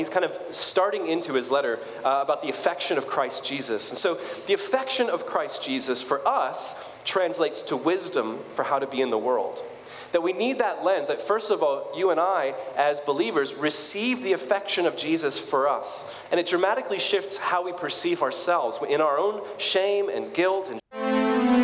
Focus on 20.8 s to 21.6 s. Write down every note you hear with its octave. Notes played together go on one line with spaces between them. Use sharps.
A3 C4
B3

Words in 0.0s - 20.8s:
he's kind of starting into his letter uh, about the affection of Christ Jesus. And so the affection of Christ Jesus for us translates to wisdom for how to be in the world. That we need that lens, that first of all, you and I, as believers, receive the affection of Jesus for us. And it dramatically shifts how we perceive ourselves in our own shame and guilt and